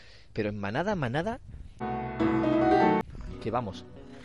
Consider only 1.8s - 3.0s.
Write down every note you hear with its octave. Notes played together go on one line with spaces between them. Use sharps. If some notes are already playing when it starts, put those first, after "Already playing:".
Already playing: C2 B2 A3 F#4
C2 B2 A3 E4
D#4
E4
F#4
G4
D#3 F#3 A3 A4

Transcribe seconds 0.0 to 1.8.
Pero en manada, manada,